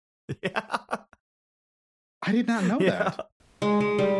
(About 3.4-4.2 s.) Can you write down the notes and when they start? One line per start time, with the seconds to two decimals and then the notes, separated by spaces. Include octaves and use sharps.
3.62 G#3
3.80 G#3
3.99 G3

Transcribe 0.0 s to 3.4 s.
Yeah. I did not know that.